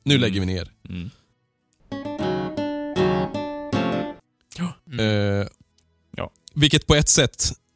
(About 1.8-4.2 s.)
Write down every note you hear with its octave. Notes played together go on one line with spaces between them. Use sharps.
C#4
D4
D#2 C#3 F#3 D#4
D4
D#2 C#3 F#3 C#4
D4
C3 F3 A3 C#4
D4